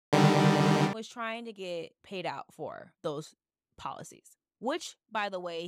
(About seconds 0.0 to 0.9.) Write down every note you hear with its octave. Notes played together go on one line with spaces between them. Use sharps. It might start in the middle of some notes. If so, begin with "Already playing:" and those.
D3 D#3 G3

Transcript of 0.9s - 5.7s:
was trying to get paid out for those policies, which, by the way,